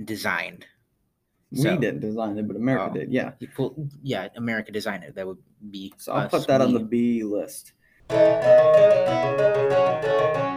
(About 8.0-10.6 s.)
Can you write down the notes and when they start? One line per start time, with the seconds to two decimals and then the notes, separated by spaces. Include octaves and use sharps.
8.10 E3 A3 D#4
8.25 E3
8.42 B3 D#4 A4
8.58 D#3
8.74 G#3 D#4
8.91 F#3
9.06 B3 E4
9.23 C#3
9.38 G#3 D#4
9.54 C#3
9.70 F#3 C#4 F#4
9.86 D#3
10.02 A3 C#4 F#4
10.18 D#3
10.34 F#3 C#4